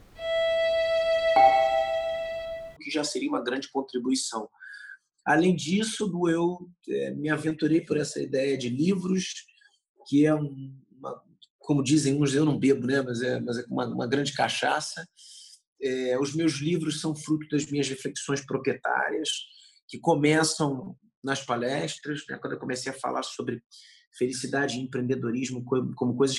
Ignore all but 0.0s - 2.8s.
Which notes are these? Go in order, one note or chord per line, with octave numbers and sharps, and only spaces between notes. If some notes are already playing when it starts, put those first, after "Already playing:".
E5
G5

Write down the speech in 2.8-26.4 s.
que já seria uma grande contribuição. Além disso, eu é, me aventurei por essa ideia de livros, que é uma, como dizem uns, eu não bebo, né? mas é, mas é uma, uma grande cachaça. É, os meus livros são fruto das minhas reflexões proprietárias, que começam nas palestras, né? quando eu comecei a falar sobre felicidade e empreendedorismo como coisas